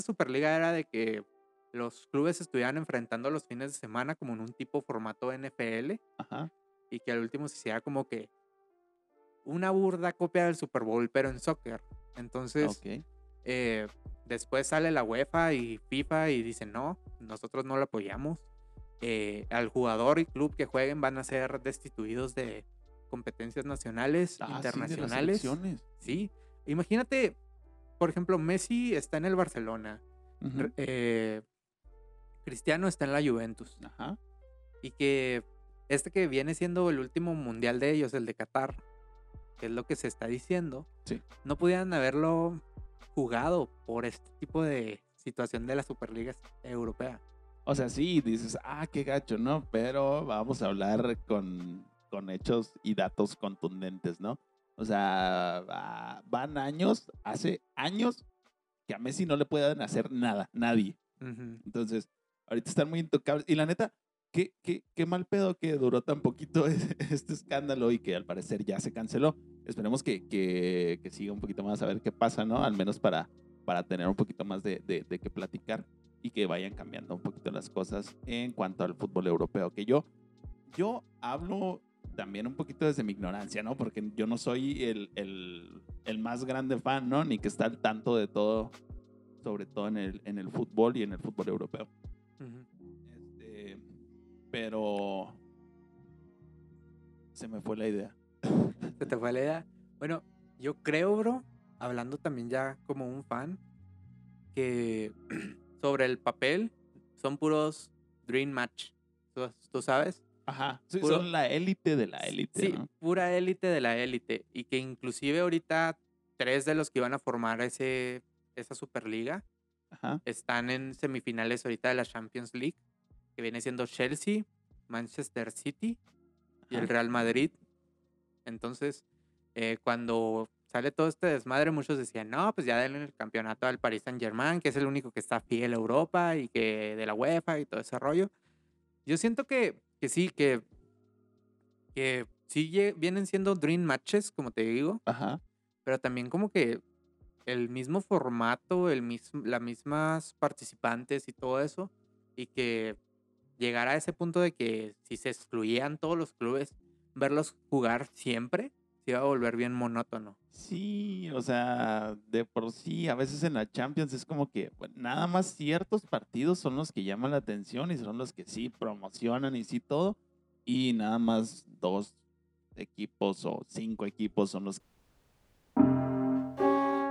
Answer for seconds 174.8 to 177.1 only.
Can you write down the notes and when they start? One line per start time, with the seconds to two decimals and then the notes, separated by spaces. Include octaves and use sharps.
175.77 F2 C3
176.60 C#4 G4